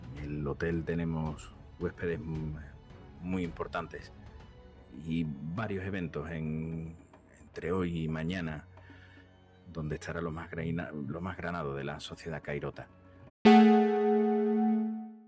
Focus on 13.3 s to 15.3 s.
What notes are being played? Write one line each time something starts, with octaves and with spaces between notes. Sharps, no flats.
A3 G#4 F#5